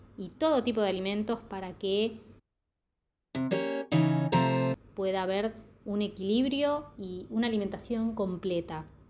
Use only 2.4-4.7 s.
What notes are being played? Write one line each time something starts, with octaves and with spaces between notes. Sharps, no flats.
C3
A#3 C#4 G4 C#5
C#3 E3 C#4 D#4
C3 F3 A3 F4 C5 A#5